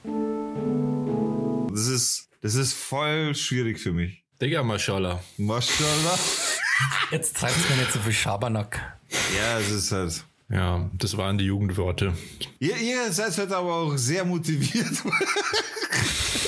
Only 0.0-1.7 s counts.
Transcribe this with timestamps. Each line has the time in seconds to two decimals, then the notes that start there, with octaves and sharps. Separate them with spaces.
0.05 A3 D4 A4
0.55 D3 G#3 B3
1.07 B2 A3 E4 G#4